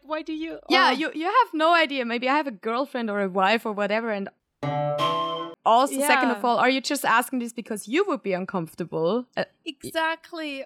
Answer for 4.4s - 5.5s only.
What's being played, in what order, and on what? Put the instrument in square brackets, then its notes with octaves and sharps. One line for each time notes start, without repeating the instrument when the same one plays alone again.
[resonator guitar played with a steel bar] D3
[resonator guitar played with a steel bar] E3 [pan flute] C6